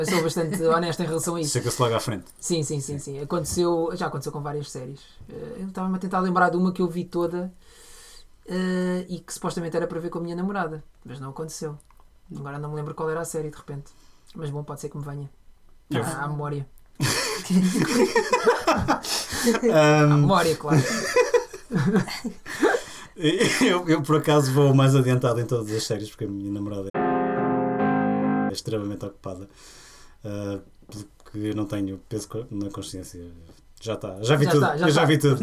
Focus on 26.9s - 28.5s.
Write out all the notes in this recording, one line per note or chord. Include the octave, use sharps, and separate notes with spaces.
C2 C3 F3 G#3 C4
C2 C3 F3 G#3 C4
G#2 D#3 C4
G#2 D#3 C4